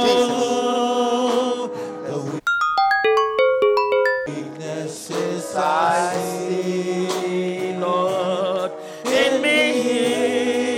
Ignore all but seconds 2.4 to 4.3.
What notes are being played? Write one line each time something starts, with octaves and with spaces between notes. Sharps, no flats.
F6
D#6
G5
G#6
A4
C#6
C5
G#4
B5
C5
A6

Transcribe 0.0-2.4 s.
Jesus.